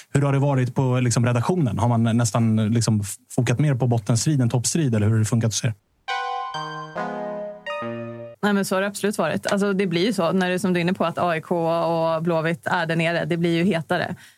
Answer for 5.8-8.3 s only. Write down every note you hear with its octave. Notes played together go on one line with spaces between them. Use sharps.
B4 F#5 G5 C6
D#3 G6
F3 G#3 B3 D#5
D5 A#5 D#6
A#2